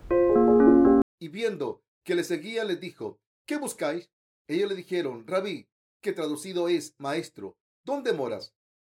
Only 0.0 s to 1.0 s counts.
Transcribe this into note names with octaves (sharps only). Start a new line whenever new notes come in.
F4 C5
G#4
A#3
G#4
C#4
F4
A#3 G4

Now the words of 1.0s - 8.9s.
y viendo que le seguían, les dijo, ¿qué buscáis? Ellos le dijeron, Rabí, que traducido es maestro, ¿dónde moras?